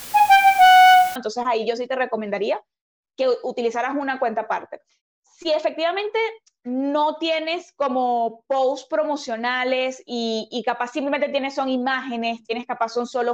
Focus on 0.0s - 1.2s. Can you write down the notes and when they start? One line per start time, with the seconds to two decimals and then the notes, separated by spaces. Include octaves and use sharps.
0.14 G#5
0.29 G5
0.44 G5
0.58 F#5